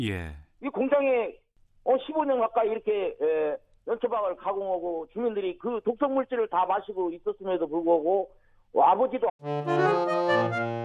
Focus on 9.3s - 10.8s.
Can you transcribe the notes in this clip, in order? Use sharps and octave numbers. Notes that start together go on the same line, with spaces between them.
D3
D3 F4
F#4
F3 G#4
F3 D#5
A#2 D5
A#2 F5